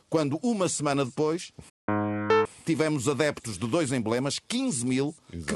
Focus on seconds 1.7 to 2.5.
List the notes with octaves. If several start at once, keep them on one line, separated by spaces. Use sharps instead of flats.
G#2
A4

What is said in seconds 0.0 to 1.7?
Quando uma semana depois